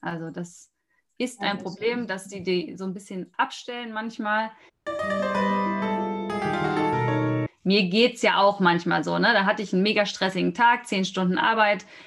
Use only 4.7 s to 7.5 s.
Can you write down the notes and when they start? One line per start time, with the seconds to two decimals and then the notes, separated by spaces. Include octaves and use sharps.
4.87 E4 D5
4.99 D#5
5.03 G3
5.10 D5
5.19 B3 C5
5.35 G3 B4
5.50 B3
5.66 E4
5.82 G#3 A4
5.97 F4
6.14 F4
6.30 G#3 G#4
6.42 G4
6.45 D#3
6.53 F4
6.61 D#3 F#4
6.77 D#4 A4
6.93 B2 A#4
7.08 D#4 C#5
7.24 B2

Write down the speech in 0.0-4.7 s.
Also das ist ein Problem, dass die die so ein bisschen abstellen manchmal.